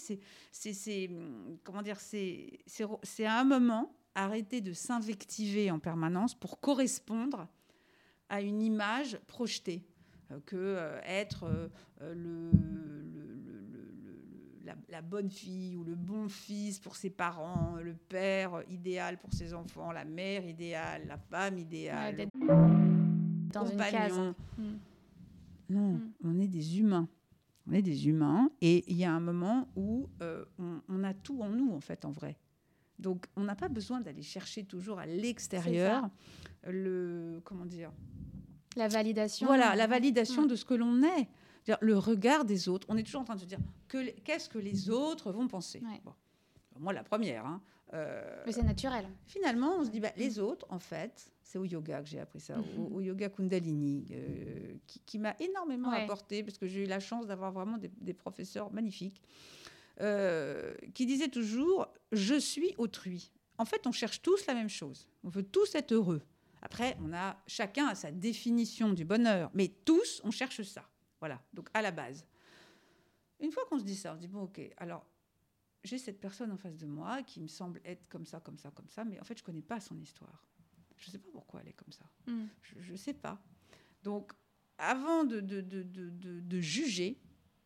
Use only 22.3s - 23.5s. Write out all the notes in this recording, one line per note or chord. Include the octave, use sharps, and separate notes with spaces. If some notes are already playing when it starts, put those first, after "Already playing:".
C4
D#4
E3
F#4
G#3